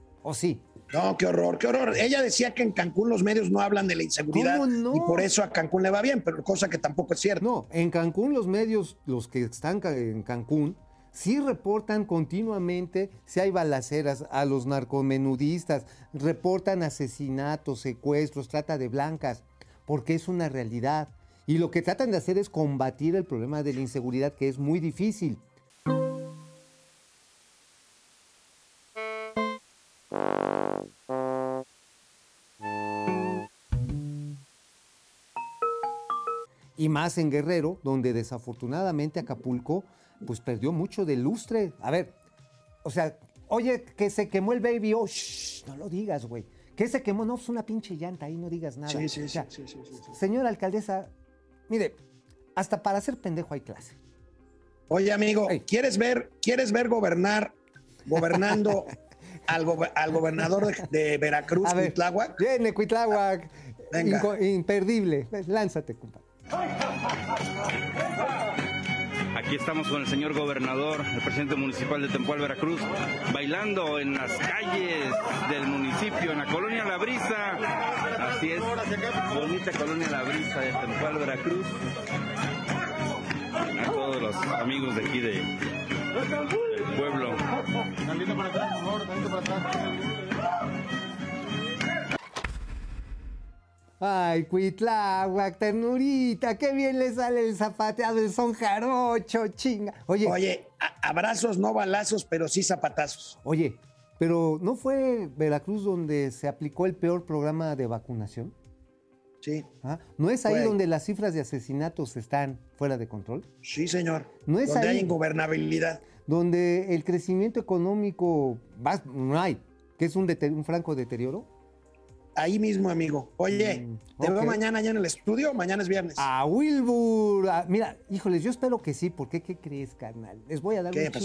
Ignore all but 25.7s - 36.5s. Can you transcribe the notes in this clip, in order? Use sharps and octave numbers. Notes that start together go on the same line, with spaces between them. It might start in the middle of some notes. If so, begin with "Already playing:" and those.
D#3 C4 C5
A3
A3 C5 C6
G1
C3
G#2 A5
F#3
B2
D3
A#5
A#4
G#5
D6
A#4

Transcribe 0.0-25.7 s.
¿O sí? No, qué horror, qué horror. Ella decía que en Cancún los medios no hablan de la inseguridad ¿Cómo no? y por eso a Cancún le va bien, pero cosa que tampoco es cierto. No, en Cancún los medios, los que están en Cancún, sí reportan continuamente si hay balaceras a los narcomenudistas, reportan asesinatos, secuestros, trata de blancas, porque es una realidad. Y lo que tratan de hacer es combatir el problema de la inseguridad, que es muy difícil.